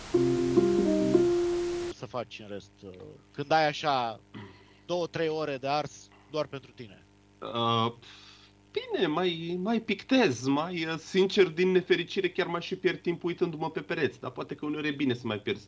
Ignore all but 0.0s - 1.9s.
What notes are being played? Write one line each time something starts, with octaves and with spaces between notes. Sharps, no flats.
C3 F4
C3
G3 F4
G3
D#4
C3
F4